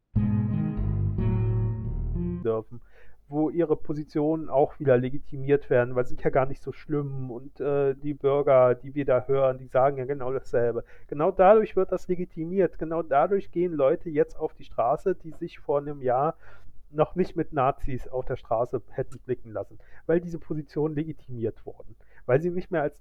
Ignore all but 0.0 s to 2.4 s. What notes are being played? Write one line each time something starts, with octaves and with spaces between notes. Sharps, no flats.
G#2 B2 G#3
D#3 G#3
G1
E1 A2 F#3
D#1
F3